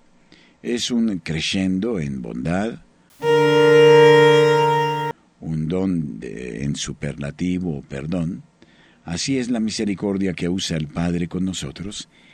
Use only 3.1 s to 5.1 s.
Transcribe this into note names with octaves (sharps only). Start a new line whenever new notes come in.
D3 A#4